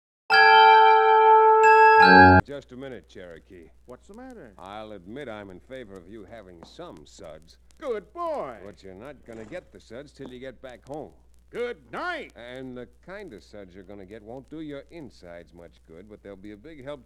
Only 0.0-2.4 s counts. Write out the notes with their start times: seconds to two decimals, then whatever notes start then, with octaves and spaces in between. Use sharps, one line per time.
0.30 A4 G5 A5 F6 G#6
1.63 G#6 E7
2.00 F#2 G#5 F6 G6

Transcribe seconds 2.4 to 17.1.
just a minute, Cherokee. What's the matter? I'll admit I'm in favor of you having some suds, Good boy. but you're not going to get the suds till you get back home. Good night. And the kind of suds you're going to get won't do your insides much good, but they'll be a big help